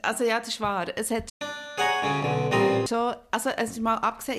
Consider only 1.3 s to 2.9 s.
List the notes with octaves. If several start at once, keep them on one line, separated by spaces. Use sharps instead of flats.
D4
G#4 C#5 F#5 G#5 A#5 C#6
D2 C#3 C#4
B1 D3
A1 A#2 G3 C4 D#5 A#5